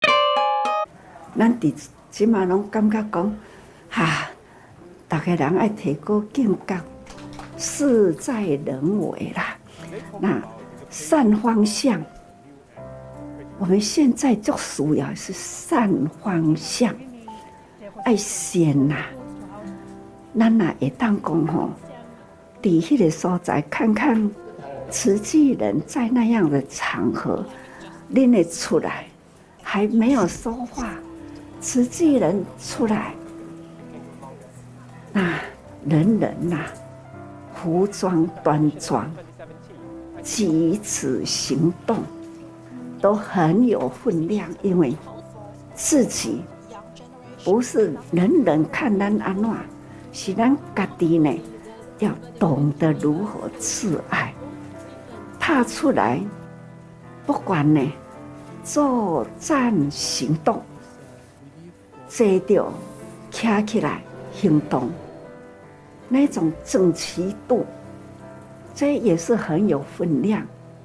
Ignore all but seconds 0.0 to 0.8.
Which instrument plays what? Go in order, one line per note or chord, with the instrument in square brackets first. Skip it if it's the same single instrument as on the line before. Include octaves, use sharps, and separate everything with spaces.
[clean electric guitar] D#5
[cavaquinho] C5 [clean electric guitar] D5
[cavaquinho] G#5
D#5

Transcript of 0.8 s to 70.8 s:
咱伫起码拢感觉讲，哈，大家人爱提高警觉，事在人为啦。那善方向，我们现在就需要是善方向，爱先呐。咱呐会当讲吼，伫迄个所在看看。慈济人在那样的场合拎得出来，还没有说话，慈济人出来，那人人呐，服装端庄，举止行动都很有分量，因为自己不是人人看咱安怎，是咱家己呢，要懂得如何自爱。踏出来，不管呢，作战行动，这就站起来行动，那种整齐度，这也是很有分量。